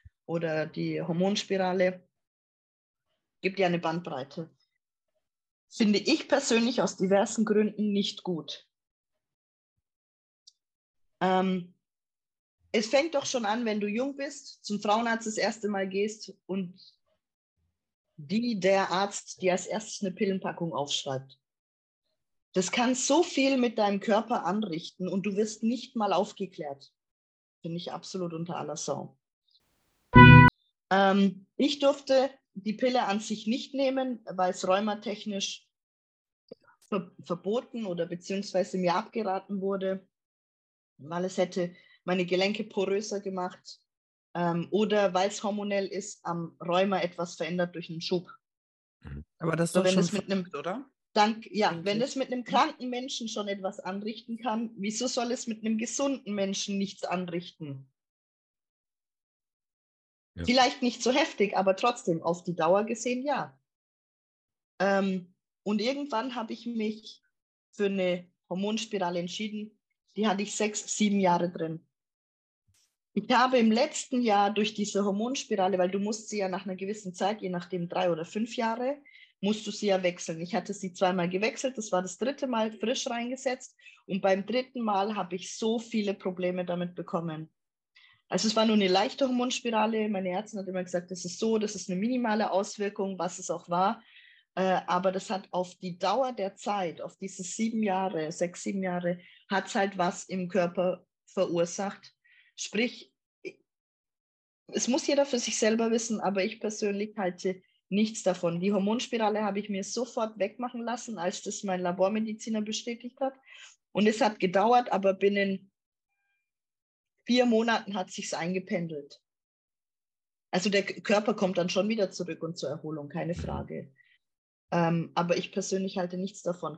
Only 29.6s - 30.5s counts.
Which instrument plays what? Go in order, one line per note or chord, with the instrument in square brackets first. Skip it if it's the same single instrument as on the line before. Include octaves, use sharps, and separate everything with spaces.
[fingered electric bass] D#2 B2 [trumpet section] B4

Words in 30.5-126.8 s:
Ähm, ich durfte die Pille an sich nicht nehmen, weil es rheumatechnisch ver verboten oder beziehungsweise mir abgeraten wurde, weil es hätte meine Gelenke poröser gemacht ähm, oder weil es hormonell ist, am Rheuma etwas verändert durch einen Schub. Aber das ist So, doch wenn schon es mit einem- oder? Dank, ja, wenn es mit einem kranken Menschen schon etwas anrichten kann, wieso soll es mit einem gesunden Menschen nichts anrichten? Ja. Vielleicht nicht so heftig, aber trotzdem auf die Dauer gesehen ja. Ähm, und irgendwann habe ich mich für eine Hormonspirale entschieden. Die hatte ich sechs, sieben Jahre drin. Ich habe im letzten Jahr durch diese Hormonspirale, weil du musst sie ja nach einer gewissen Zeit, je nachdem drei oder fünf Jahre, musst du sie ja wechseln. Ich hatte sie zweimal gewechselt, das war das dritte Mal frisch reingesetzt und beim dritten Mal habe ich so viele Probleme damit bekommen. Also es war nur eine leichte Hormonspirale. Meine Ärztin hat immer gesagt, das ist so, das ist eine minimale Auswirkung, was es auch war. Äh, aber das hat auf die Dauer der Zeit, auf diese sieben Jahre, sechs, sieben Jahre, hat es halt was im Körper verursacht. Sprich, es muss jeder für sich selber wissen, aber ich persönlich halte nichts davon. Die Hormonspirale habe ich mir sofort wegmachen lassen, als das mein Labormediziner bestätigt hat. Und es hat gedauert, aber binnen vier Monaten hat sich's eingependelt. Also der Körper kommt dann schon wieder zurück und zur Erholung, keine Frage. Ähm, aber ich persönlich halte nichts davon.